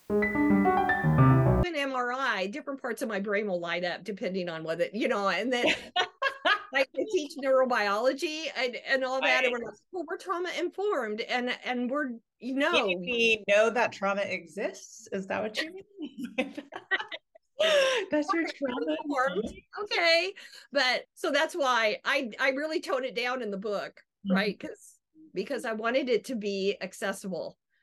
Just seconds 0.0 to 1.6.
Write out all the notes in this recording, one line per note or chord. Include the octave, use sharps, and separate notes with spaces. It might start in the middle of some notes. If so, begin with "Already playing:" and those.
G#3
B6
D4
G3
F#4
G5
A6
D#2
C3
E4
B1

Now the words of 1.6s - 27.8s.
an MRI, different parts of my brain will light up depending on whether you know, and then I teach neurobiology and, and all that, right. and we're like, well, we're trauma informed, and and we're you know, we know that trauma exists. Is that what you mean? that's your trauma okay but so that's why i i really tone it down in the book mm-hmm. right because because i wanted it to be accessible